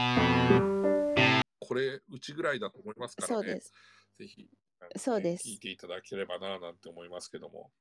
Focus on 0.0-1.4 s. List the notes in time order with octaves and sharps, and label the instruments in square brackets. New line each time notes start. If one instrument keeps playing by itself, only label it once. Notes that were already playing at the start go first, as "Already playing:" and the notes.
Already playing: [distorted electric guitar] B2
[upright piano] F2
G3
D4
[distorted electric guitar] A2 [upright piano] C3